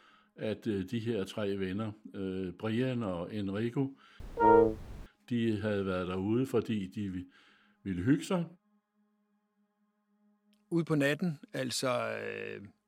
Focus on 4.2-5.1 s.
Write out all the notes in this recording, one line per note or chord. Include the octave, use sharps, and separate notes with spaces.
A2 A#4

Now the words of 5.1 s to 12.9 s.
de havde været derude, fordi de ville hygge sig. Ude på natten, altså øh,